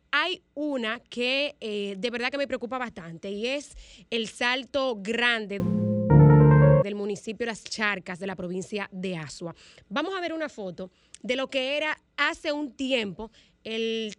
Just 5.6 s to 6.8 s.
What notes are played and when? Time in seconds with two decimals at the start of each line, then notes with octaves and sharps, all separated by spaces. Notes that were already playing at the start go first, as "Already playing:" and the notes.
Already playing: A2 F3 G#3 C5
6.09 D2 D3 F3 A3 A#4
6.20 A4
6.30 A#4
6.40 C5
6.51 C5
6.62 C#5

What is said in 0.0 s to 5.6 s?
hay una que eh, de verdad que me preocupa bastante y es el salto grande